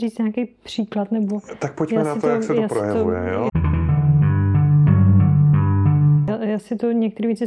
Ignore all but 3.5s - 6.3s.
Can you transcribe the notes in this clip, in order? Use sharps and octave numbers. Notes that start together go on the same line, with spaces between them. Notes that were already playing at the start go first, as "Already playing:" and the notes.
E2 E3
D3
E3
D3
G2
D3
G2 F#3
D3
G2
D3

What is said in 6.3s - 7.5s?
Já, já si to některé věci